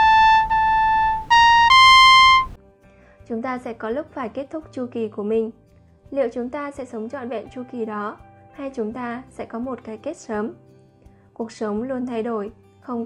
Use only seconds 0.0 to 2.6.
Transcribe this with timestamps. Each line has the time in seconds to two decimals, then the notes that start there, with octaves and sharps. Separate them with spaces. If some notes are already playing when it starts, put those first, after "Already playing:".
Already playing: A5
0.51 A5
1.31 A#5
1.70 C6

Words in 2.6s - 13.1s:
Chúng ta sẽ có lúc phải kết thúc chu kỳ của mình liệu chúng ta sẽ sống trọn vẹn chu kỳ đó, hay chúng ta sẽ có một cái kết sớm? Cuộc sống luôn thay đổi, không